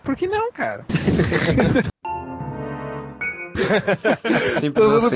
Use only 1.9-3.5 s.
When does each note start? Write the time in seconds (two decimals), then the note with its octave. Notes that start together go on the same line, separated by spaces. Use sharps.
2.05 E1 F2 C3 F4 A5
2.39 C#2 D3 A3 B3 D#4
3.21 F3 F#6 C#7 D#7